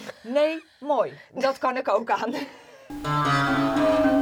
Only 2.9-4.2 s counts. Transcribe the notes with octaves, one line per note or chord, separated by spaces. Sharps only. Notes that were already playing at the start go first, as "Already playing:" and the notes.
Already playing: D4
D3
C#3
A2 C#4
G#2 D4
C#4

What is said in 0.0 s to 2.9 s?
Nee, mooi. Dat kan ik ook aan.